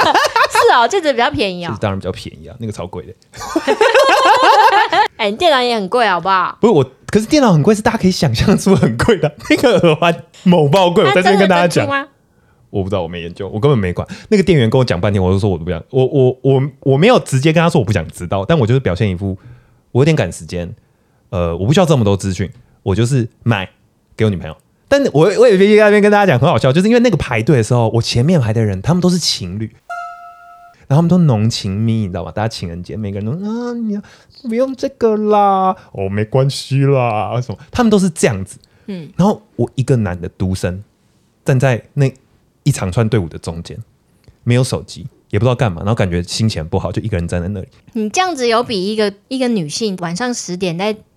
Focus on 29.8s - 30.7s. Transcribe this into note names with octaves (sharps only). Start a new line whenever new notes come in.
F5 E6 F6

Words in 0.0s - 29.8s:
哦，戒指比较便宜哦。是当然比较便宜啊，那个超贵的。哎，你电脑也很贵，好不好？不是我，可是电脑很贵，是大家可以想象出很贵的 那个耳环某爆贵。我在这边跟大家讲，那真的珍珠吗？我不知道，我没研究，我根本没管。那个店员跟我讲半天，我就说我都不想，我我我我没有直接跟他说我不想知道，但我就是表现一副我有点赶时间，呃，我不需要这么多资讯，我就是买给我女朋友。但我我也必须在那边跟大家讲，很好笑，就是因为那个排队的时候，我前面排的人他们都是情侣，